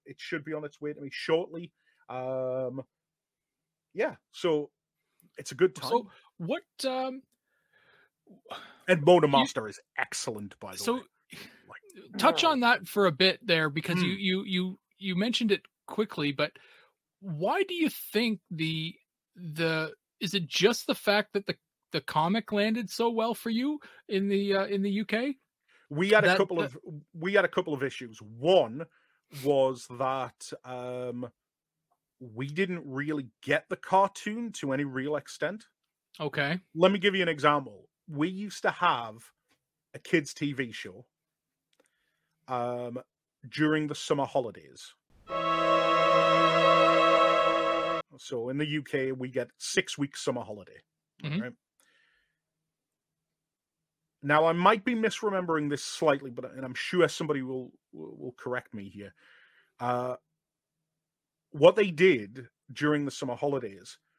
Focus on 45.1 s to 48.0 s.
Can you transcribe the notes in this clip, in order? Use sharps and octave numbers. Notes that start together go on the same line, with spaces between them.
E3 C5 C#5 D#5 E5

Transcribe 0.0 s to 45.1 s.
It should be on its way to me shortly. Um, yeah, so it's a good time. So what? Um. and Motormaster is excellent, by the way. So way. touch on that for a bit there because Hmm. you you you you mentioned it quickly, but why do you think the the is it just the fact that the the comic landed so well for you in the uh, in the UK? we had a couple that- of we had a couple of issues one was that um we didn't really get the cartoon to any real extent. Okay. let me give you an example. We used to have a kids tv show um during the summer holidays.